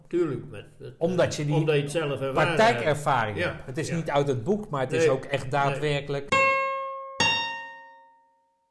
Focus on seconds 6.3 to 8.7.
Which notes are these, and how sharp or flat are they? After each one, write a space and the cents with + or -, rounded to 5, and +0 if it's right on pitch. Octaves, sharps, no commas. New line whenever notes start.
C#5 -45
A#5 -15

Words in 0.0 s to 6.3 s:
Tuurlijk. Met, met, Omdat je die omdat je het zelf praktijkervaring Ja, hebt. Het is ja. niet uit het boek, maar het is ook echt daadwerkelijk.